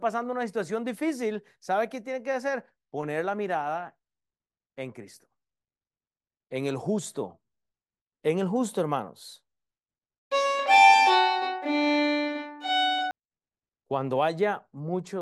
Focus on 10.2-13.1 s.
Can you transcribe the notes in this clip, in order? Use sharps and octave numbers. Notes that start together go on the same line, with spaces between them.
C#5
G5 A5
F#4
D4
F#5